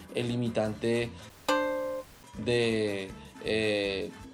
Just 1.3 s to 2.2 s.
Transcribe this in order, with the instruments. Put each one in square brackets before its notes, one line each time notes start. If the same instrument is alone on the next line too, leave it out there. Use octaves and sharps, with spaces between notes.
[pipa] D4 C5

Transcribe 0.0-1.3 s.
el limitante